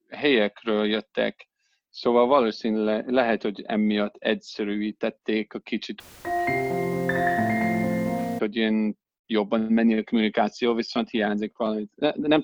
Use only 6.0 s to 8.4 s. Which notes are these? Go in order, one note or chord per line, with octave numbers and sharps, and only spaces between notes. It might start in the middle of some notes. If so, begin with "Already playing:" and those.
F4 A#6
C3 C7
F3
C4
A6
F4 A#6
A6
A2 A#6
C7
F3 C7
C4
A#3